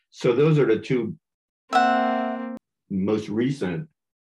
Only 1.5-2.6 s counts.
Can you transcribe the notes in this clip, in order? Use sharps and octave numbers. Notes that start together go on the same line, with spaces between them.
A#3 C4 E5 F#5